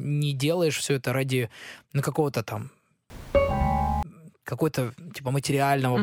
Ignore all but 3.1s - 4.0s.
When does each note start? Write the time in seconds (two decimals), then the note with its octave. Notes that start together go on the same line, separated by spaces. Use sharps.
3.35 E2 A4 C#5
3.48 C2 G#3 G5 B5
3.61 D2 D3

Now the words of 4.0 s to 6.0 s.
какой-то, типа, материального Мгм.